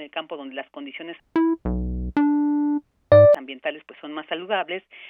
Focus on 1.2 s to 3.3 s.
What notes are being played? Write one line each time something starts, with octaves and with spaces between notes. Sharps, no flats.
E4
B1
D4
G#2 D5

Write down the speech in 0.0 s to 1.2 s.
el campo donde las condiciones